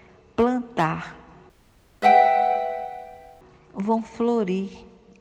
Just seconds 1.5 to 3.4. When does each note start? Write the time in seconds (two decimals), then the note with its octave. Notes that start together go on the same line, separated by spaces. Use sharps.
2.02 B4 E5 F#5 G5